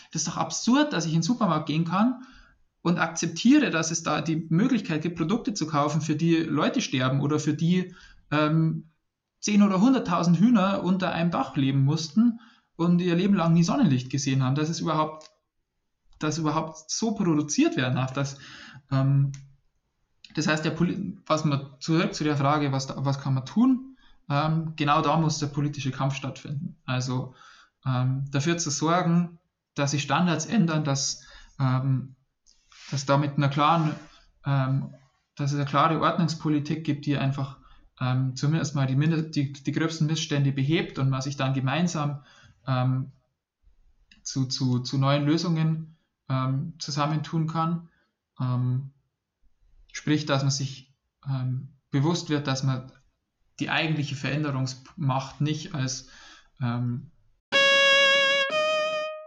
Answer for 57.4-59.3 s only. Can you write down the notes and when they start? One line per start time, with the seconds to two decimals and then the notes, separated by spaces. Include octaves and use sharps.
57.53 C#5
58.53 D#5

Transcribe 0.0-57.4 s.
das ist doch absurd, dass ich in den Supermarkt gehen kann und akzeptiere, dass es da die Möglichkeit gibt, Produkte zu kaufen, für die Leute sterben oder für die ähm, 10 oder 100.000 Hühner unter einem Dach leben mussten und ihr Leben lang nie Sonnenlicht gesehen haben, dass es überhaupt, dass überhaupt so produziert werden darf. Dass, ähm, das heißt, der was man zurück zu der Frage, was, was kann man tun? Ähm, genau da muss der politische Kampf stattfinden. Also ähm, dafür zu sorgen, dass sich Standards ändern, dass, ähm, dass da mit einer klaren, ähm, dass es eine klare Ordnungspolitik gibt, die einfach ähm, zumindest mal die, die, die gröbsten Missstände behebt und man sich dann gemeinsam ähm, zu, zu, zu neuen Lösungen ähm, zusammentun kann. Ähm, sprich, dass man sich ähm, bewusst wird, dass man die eigentliche Veränderungsmacht nicht als ähm,